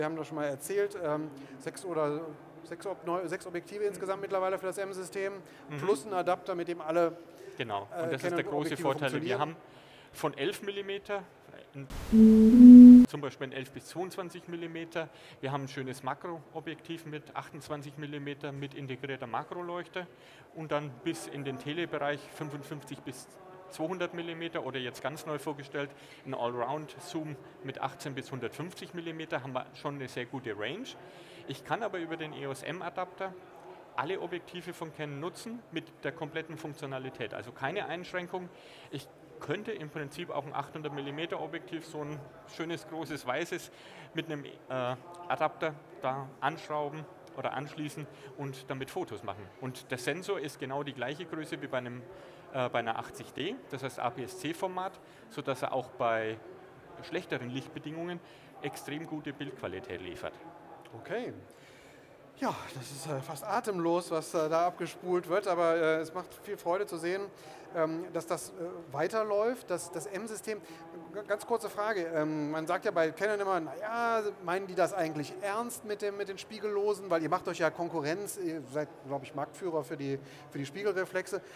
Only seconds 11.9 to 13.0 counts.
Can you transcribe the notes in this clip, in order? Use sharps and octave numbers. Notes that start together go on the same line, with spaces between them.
A3
B3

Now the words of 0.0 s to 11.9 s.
haben das schon mal erzählt. Ähm, sechs oder sechs, sechs Objektive insgesamt mittlerweile für das M-System, mhm. plus ein Adapter, mit dem alle. Genau, und äh, das ist der große Vorteil. Wir haben von 11 mm,